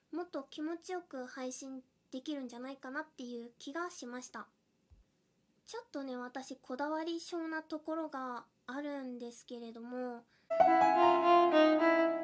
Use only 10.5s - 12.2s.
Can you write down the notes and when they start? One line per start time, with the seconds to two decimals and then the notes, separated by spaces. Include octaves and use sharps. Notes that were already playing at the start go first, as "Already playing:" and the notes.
Already playing: E5
10.60 F#5
10.67 E4
10.81 G#5
10.95 F4
11.02 A#5
11.23 F4
11.52 D#4
11.81 E4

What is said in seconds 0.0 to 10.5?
もっと気持ちよく配信できるんじゃないかなっていう気がしました。ちょっとね私こだわり性なところがあるんですけれども